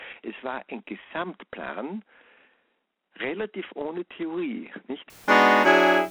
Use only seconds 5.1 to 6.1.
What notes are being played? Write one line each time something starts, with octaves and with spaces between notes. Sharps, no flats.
G#3 B3 D4 D#4 F#4
F#3 D4 E4 G#4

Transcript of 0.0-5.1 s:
Es war ein Gesamtplan, relativ ohne Theorie, nicht?